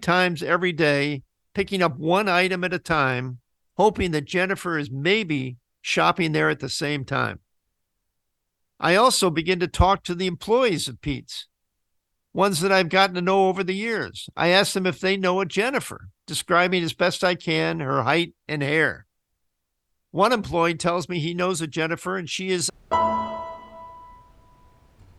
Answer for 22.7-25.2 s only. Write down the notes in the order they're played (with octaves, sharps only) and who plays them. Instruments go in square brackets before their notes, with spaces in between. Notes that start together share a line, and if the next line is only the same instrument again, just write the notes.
[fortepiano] E5 B5